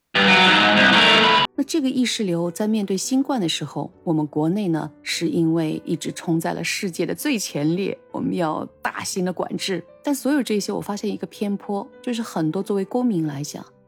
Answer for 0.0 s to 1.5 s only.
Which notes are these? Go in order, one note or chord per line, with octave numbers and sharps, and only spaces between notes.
G2
F#3
G#2
C2
A3 A#4
D2 B5